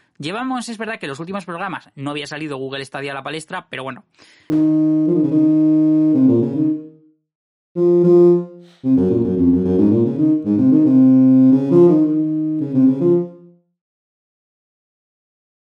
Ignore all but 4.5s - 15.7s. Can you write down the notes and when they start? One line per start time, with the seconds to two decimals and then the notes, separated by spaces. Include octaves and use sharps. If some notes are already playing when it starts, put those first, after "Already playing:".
Already playing: D#3
5.07 F3
5.15 D#3
5.23 C#3
5.31 D#3
6.15 C3
6.28 A#2
6.42 C#3
6.55 D#3
7.76 F3
8.03 F3
8.84 C3
8.97 F#2
9.10 A#2
9.24 F#2
9.37 F2
9.52 F#2
9.64 F#2
9.78 G#2
9.91 A#2
10.05 C#3
10.18 D#3
10.45 G#2
10.58 C3
10.72 D#3
10.85 C3
11.52 C#3
11.71 F3
11.88 D#3
12.06 D#3
12.61 C#3
12.74 C3
12.87 C#3
13.01 F3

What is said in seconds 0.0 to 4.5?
Llevamos, es verdad que los últimos programas no había salido Google Stadia a la palestra, pero bueno,